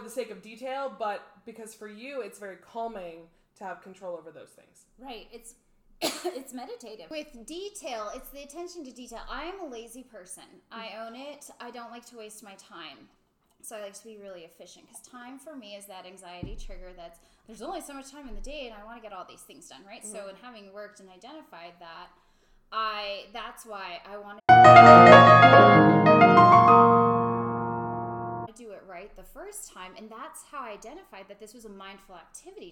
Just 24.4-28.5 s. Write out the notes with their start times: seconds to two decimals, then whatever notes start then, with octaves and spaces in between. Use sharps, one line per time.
24.49 A#2 F#5
24.64 A#2 D#5
24.76 A#3 F5
24.86 D#5
24.95 F3
25.06 D#5
25.12 A#2 C#5
25.27 A#2 D#5
25.42 C4 F5
25.53 C#5
25.58 G#3
25.74 D#3
25.90 D#3
26.05 A#3 D#5
26.21 F#3 F5
26.36 A#2 C6
26.52 A#2 C#6
26.68 A#3 D#6